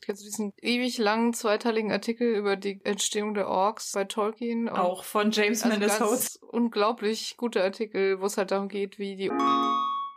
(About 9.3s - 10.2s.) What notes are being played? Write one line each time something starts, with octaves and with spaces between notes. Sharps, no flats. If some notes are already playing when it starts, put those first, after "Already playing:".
Already playing: A#3 C#4 F4 G#4
C#6
D#6
C#6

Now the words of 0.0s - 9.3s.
Kennst du diesen ewig langen zweiteiligen Artikel über die Entstehung der Orks bei Tolkien? Auch von James also Mandes Unglaublich guter Artikel, wo es halt darum geht, wie die